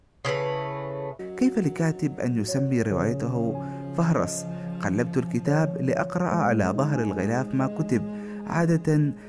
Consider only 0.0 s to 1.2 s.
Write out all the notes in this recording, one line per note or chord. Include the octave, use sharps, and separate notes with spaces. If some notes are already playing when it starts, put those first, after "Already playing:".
C#3 E3 A3 B4